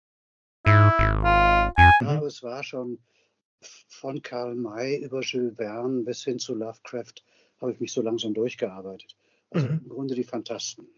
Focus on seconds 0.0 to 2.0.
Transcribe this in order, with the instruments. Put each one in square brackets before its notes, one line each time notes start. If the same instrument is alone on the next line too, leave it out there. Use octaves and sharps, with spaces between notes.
[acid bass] G#2 [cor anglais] E4
[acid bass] G#1
[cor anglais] F4
[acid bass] F2 [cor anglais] G#5